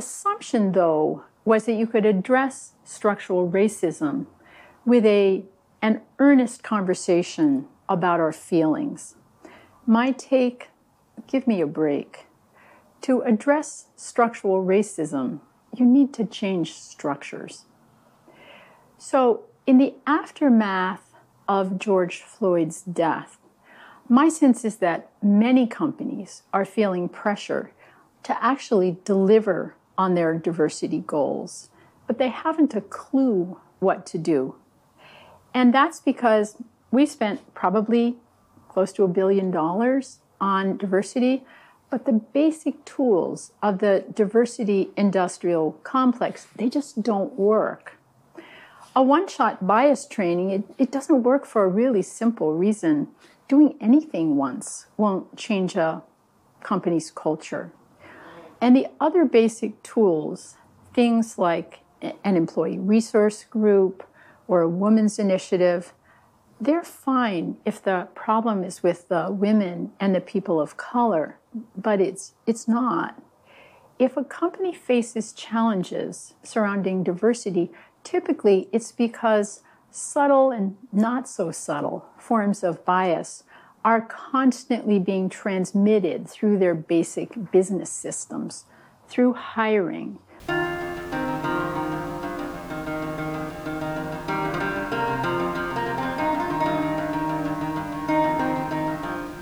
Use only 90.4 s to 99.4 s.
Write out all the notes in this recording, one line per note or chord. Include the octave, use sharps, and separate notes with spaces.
D#3 F4
F2
F2
F2
D#3 C4
D#3
D#3 F3
G2
D#3
G2
G2
G2
F2
F2
D#3
D#3
F2
D#3
F2
F2
D#3
D#3
F2
F2
D#3 G3
G2
F3
G2 G3
G2
C3 A#3
C3
F2 F3
F2
F2 F3
C3
A#3
C3
F2 C4
G2 D#4
G2
F4
D#3
D#4
G2
D#3
G2
D#3
G2
G2
D#3
G2
D#3
D#3 D#4
F2
D#3 C4
D#3
D#3 D#4
G2
G2 F3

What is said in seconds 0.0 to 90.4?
assumption, though, was that you could address structural racism with a, an earnest conversation about our feelings. My take give me a break. To address structural racism, you need to change structures. So, in the aftermath of George Floyd's death, my sense is that many companies are feeling pressure to actually deliver on their diversity goals, but they haven't a clue what to do. And that's because we spent probably close to a billion dollars on diversity, but the basic tools of the diversity industrial complex, they just don't work. A one shot bias training, it, it doesn't work for a really simple reason. Doing anything once won't change a company's culture. And the other basic tools, things like an employee resource group or a women's initiative, they're fine if the problem is with the women and the people of color but it's it's not. If a company faces challenges surrounding diversity, typically it's because subtle and not so subtle forms of bias are constantly being transmitted through their basic business systems, through hiring,